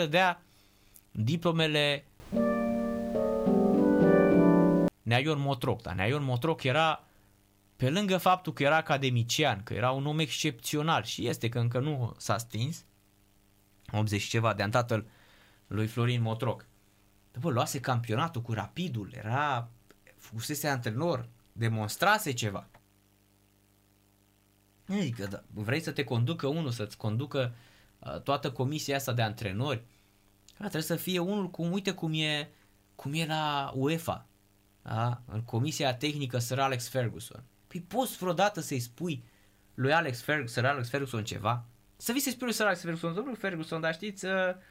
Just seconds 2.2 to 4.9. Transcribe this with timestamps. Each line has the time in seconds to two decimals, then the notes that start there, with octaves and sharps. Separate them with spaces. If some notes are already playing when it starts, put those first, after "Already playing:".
2.32 G3 A#3 D5
3.15 A4 C#5 D#5
3.46 F#3 G#3 B3 G4
3.74 D4 B4
4.00 E3 F#3 F4 G4 A#4 D5
4.30 F3 F#3 D4 E4